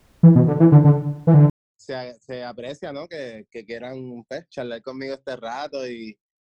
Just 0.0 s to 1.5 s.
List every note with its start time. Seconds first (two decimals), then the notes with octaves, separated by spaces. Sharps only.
0.23 E3
0.35 B2
0.48 D3
0.60 E3
0.72 D3
0.85 D3
1.27 E3
1.34 D3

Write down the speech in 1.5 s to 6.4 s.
se, se aprecia, ¿no? Que, que quieran pues, charlar conmigo este rato y,